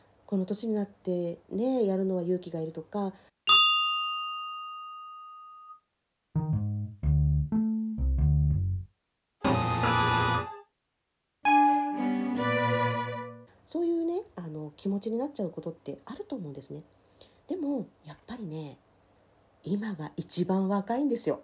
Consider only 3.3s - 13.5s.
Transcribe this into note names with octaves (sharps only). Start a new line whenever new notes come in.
D#6 F7
D#3
G#2
D2
A3
C2
D2
F#1
F2 A#2 G3 C4 C#4 G#4 A5 D#6
A#3 B4 D5 E6 D7
D4 G#5
G3 B3 C#4
A#2 B4 D5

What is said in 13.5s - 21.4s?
そういうねあの気持ちになっちゃうことってあると思うんですね。でもやっぱりね今が一番若いんですよ。